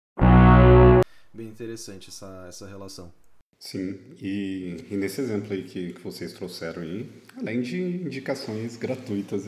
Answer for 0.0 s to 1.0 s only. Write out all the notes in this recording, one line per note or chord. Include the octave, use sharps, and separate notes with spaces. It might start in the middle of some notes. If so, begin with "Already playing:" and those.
B1 F#3